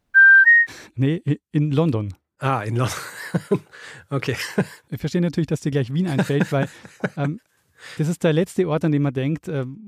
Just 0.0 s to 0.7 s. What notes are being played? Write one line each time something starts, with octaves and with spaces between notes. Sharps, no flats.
G6
A#6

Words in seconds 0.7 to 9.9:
Nee, in London. Ah, in London. okay. Ich verstehe natürlich, dass dir gleich Wien einfällt, weil ähm, das ist der letzte Ort, an dem man denkt, äh,